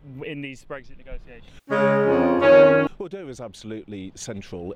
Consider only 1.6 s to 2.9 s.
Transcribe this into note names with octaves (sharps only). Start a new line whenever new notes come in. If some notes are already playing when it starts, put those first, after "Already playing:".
C#3 G#3 C#4
F2 F3 C#4
F2 D#3 C#4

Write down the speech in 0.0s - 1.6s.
in these Brexit negotiations?